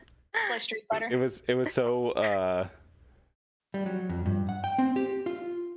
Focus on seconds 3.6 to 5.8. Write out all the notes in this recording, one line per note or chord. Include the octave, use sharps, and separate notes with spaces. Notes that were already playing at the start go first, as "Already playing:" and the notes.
G3
F#3
F2
G2
F#5
G5
C4
G4
F4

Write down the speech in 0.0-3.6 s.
Play Street Fighter. It was it was so. uh